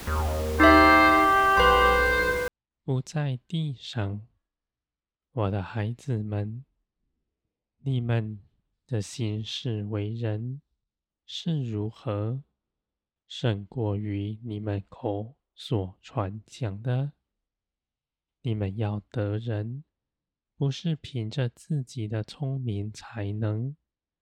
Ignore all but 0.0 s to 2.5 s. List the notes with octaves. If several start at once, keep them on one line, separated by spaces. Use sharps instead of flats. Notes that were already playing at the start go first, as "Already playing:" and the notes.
D#2
D#4 G4 C5 E5
B1 B4 C5 C6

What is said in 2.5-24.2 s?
不在地上。我的孩子们，你们的行事为人是如何，胜过于你们口所传讲的。你们要得人，不是凭着自己的聪明才能，